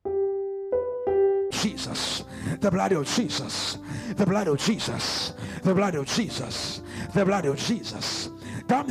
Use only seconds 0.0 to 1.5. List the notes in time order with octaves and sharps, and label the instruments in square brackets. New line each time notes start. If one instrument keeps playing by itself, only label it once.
[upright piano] G4
B4
G4